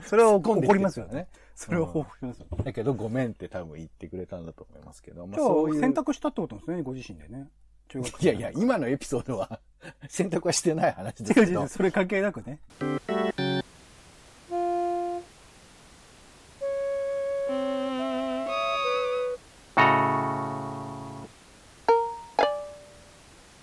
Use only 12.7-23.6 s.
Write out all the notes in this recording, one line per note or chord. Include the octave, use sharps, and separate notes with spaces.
D3 C4 G4
G3 A3 F#4 E5
C#3 F#3 G5 A6
F4
C#5
C4
E5
C#5 D#6
B4
A2 C#3 F#4 A4 D#5 A#5
A#4
D5 F5 G#5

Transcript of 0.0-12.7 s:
それは怒りますよね。それは怒りますよね。だけど、ごめんって多分言ってくれたんだと思いますけど、まあ、そういう選択したってことですね、ご自身でね。中学いやいや、今のエピソードは選択はしてない話ですけど。それ関係なくね。